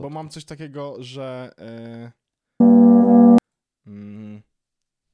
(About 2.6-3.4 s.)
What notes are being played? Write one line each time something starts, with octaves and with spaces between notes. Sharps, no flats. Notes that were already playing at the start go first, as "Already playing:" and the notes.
Already playing: G2 G3 A#3
G2 G3 A#3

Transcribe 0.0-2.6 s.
Bo mam coś takiego, że e,